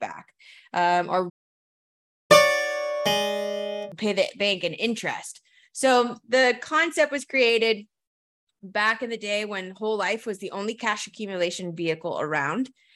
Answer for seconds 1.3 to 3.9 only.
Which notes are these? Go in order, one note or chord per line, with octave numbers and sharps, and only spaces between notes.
C#5 D5 F#5
G#3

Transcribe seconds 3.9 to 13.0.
pay the bank an interest. So the concept was created back in the day when whole life was the only cash accumulation vehicle around.